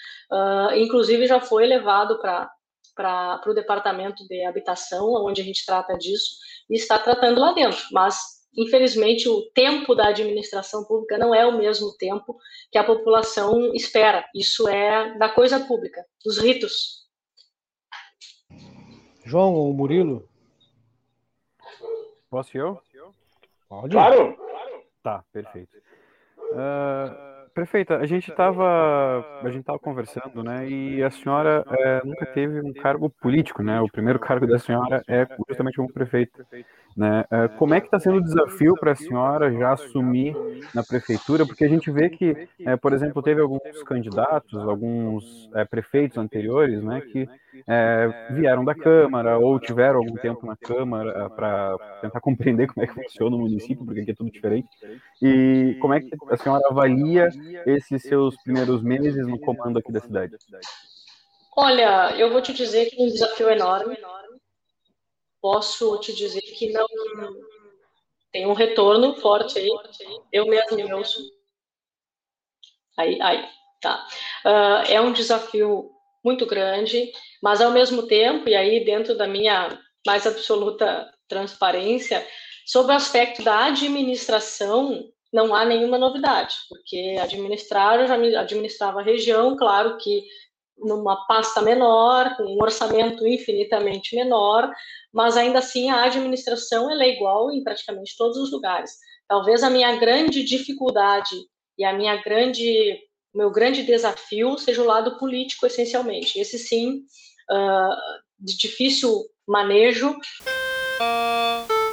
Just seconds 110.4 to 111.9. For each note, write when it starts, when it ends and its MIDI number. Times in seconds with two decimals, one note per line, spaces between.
110.47 110.98 72
111.00 111.62 58
111.70 111.88 69